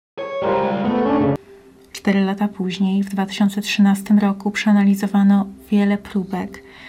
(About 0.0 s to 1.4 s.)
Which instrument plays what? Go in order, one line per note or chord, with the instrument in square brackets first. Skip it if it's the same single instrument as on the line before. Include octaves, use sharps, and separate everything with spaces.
[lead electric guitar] C#5
[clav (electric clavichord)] G3 A#4 C5 [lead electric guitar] G#3 F4
[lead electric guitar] A3 [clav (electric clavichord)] B3
[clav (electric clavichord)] C#4 D4
C#3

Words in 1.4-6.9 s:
Cztery lata później, w 2013 roku, przeanalizowano wiele próbek,